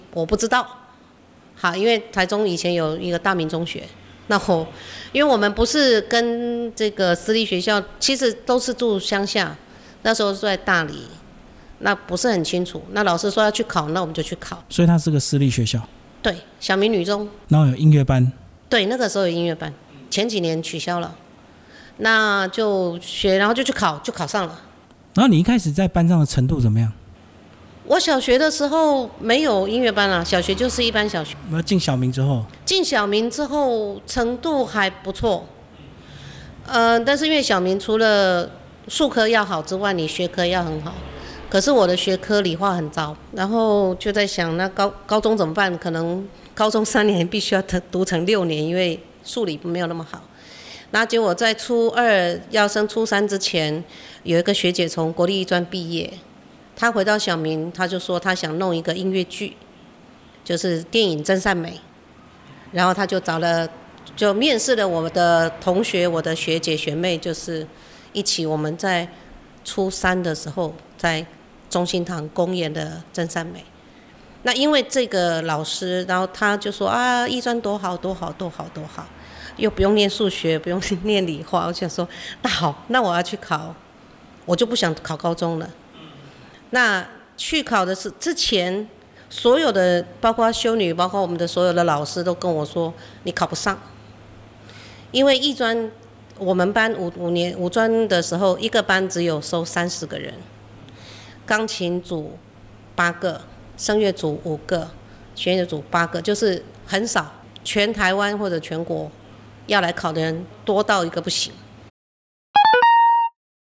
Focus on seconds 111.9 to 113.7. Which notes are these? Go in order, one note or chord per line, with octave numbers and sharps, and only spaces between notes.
G#5
A5
B4
A#5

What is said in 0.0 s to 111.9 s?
我不知道。”好，因为台中以前有一个大明中学，那我因为我们不是跟这个私立学校，其实都是住乡下，那时候住在大理，那不是很清楚。那老师说要去考，那我们就去考。所以它是个私立学校。对，小明女中。然后有音乐班。对，那个时候有音乐班。前几年取消了，那就学，然后就去考，就考上了。然后你一开始在班上的程度怎么样？我小学的时候没有音乐班啊，小学就是一般小学。那进小明之后？进小明之后程度还不错，呃，但是因为小明除了数科要好之外，你学科要很好。可是我的学科理化很糟，然后就在想，那高高中怎么办？可能高中三年必须要读读成六年，因为。数理没有那么好，那结果在初二要升初三之前，有一个学姐从国立艺专毕业，她回到小明，她就说她想弄一个音乐剧，就是电影《真善美》，然后她就找了，就面试了我的同学、我的学姐学妹，就是一起我们在初三的时候在中心堂公演的《真善美》。那因为这个老师，然后他就说啊，艺专多好多好多好多好，又不用念数学，不用 念理化。我想说，那好，那我要去考，我就不想考高中了。那去考的是之前，所有的包括修女，包括我们的所有的老师都跟我说，你考不上，因为艺专我们班五五年五专的时候，一个班只有收三十个人，钢琴组八个，声乐组五个，弦乐组八个，就是很少。全台湾或者全国要来考的人多到一个不行。